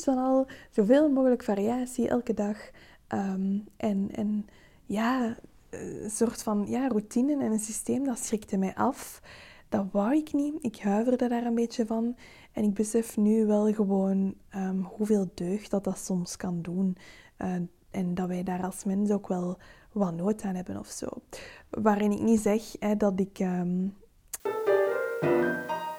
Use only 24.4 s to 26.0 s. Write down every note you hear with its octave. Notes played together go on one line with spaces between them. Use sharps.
A4
G4 G#4 D5
A#4 C5
F2 F3 B3 D4 D#5 E5
G6
D#5 A#5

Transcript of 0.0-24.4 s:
van al zoveel mogelijk variatie elke dag. En, en ja, een soort van ja, routine en een systeem, dat schrikte mij af. Dat wou ik niet. Ik huiverde daar een beetje van. En ik besef nu wel gewoon um, hoeveel deugd dat dat soms kan doen. Uh, en dat wij daar als mens ook wel wat nood aan hebben of zo. Waarin ik niet zeg hè, dat ik um,